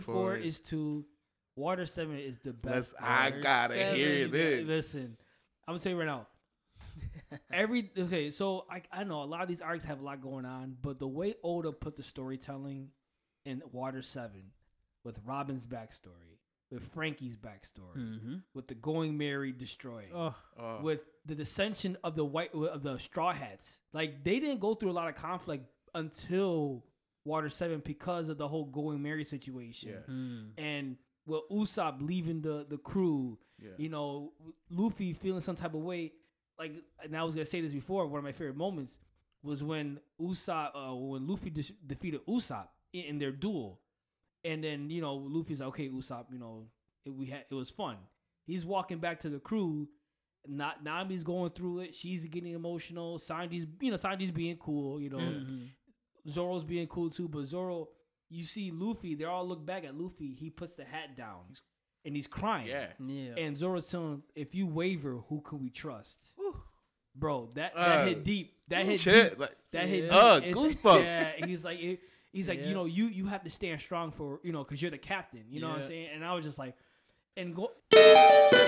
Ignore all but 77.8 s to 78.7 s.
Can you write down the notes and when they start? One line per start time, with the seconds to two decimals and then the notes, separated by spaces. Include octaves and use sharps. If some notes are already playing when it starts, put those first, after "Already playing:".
77.93 A4 D#5
78.15 G5
78.30 D5
78.53 B4 D5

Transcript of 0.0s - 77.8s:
Four Four. is two. Water Seven is the Let's. best. I gotta seven, hear this. Listen, I'm gonna tell you right now. Every okay, so I I know a lot of these arcs have a lot going on, but the way Oda put the storytelling in Water Seven, with Robin's backstory, with Franky's backstory, Mm-hmm. with the Going Merry destroyed, Oh, Uh, with the dissension of the white of the Straw Hats, like they didn't go through a lot of conflict until Water Seven because of the whole Going Merry situation yeah. mm. and with Usopp leaving the the crew, Yeah. you know, Luffy feeling some type of way. Like, and I was gonna say this before. One of my favorite moments was when Usopp, uh, when Luffy de- defeated Usopp in, in their duel, and then you know Luffy's like, okay, Usopp, you know, it, we had it was fun. He's walking back to the crew. Not Nami's going through it. She's getting emotional. Sanji's, you know, Sanji's being cool. You know, Mm-hmm. Zoro's being cool too, but Zoro, you see Luffy, they all look back at Luffy. He puts the hat down and he's crying. Yeah. yeah. And Zoro's telling him, if you waver, who can we trust? Whew. Bro, that, that Uh, hit deep. That hit Shit, deep. like, That hit deep. uh, It's- goosebumps. Yeah, he's like, it- he's like, Yeah. you know, you you have to stand strong for, you know, because you're the captain. You know what I'm saying? And I was just like, and go,